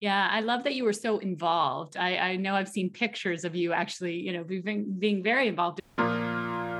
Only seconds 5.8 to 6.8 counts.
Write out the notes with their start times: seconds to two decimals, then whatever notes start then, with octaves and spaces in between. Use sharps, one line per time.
5.98 A#2 F3 A#3 F4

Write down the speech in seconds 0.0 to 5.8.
Yeah, I love that you were so involved. I, I know I've seen pictures of you actually, you know, being, being very involved